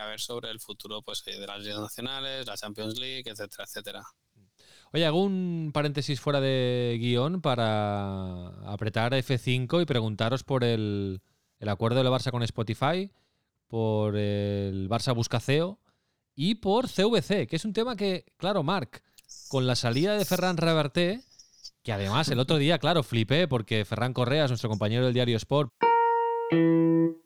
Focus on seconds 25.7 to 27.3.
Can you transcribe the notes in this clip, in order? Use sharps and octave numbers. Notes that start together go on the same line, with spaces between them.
A#4
E3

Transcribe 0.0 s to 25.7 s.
haber sobre el futuro pues, de las ligas nacionales, la Champions League, etcétera, etcétera. Oye, hago un paréntesis fuera de guion para apretar F5 y preguntaros por el, acuerdo del Barça con Spotify, por el Barça Busca CEO y por CVC, que es un tema que, claro, Marc, con la salida de Ferran Reverté, que además el otro día, claro, flipé porque Ferran Correas, nuestro compañero del diario Sport,